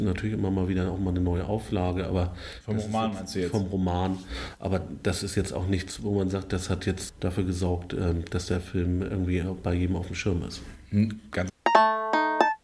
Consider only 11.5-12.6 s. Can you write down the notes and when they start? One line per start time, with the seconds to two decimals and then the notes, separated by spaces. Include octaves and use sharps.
11.66 A#5
11.75 A3 A5
12.13 D#4
12.41 A5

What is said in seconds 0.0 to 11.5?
natürlich immer mal wieder auch mal eine neue Auflage. Aber Vom Roman meinst du jetzt? Vom Roman. Aber das ist jetzt auch nichts, wo man sagt, das hat jetzt dafür gesorgt, ähm, dass der Film irgendwie bei jedem auf dem Schirm ist. Hm, Ganz